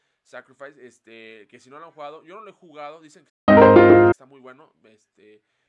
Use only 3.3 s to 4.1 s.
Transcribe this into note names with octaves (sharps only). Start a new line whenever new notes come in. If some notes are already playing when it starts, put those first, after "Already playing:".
G#2 G#3 C4 D#5
A#4
C5
F4
F4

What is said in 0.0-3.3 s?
Sacrifice, este, que si no lo han jugado, yo no lo he jugado, dicen que